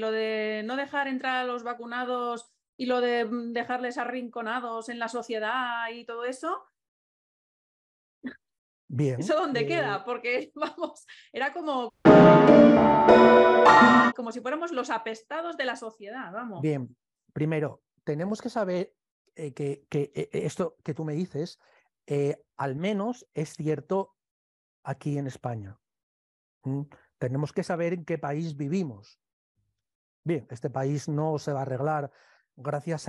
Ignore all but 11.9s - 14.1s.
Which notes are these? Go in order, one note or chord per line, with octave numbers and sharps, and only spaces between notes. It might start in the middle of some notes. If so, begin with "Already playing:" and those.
D#3 F3 G#3 B3 C#4
A#3 D4
D2
A#3 F#4 B4 D5 E5
A5 C6 D6 E6 F6 A#6
B3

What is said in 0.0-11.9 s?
lo de no dejar entrar a los vacunados y lo de mm, dejarles arrinconados en la sociedad y todo eso. Bien. ¿Eso dónde eh, queda? Porque, vamos, era como,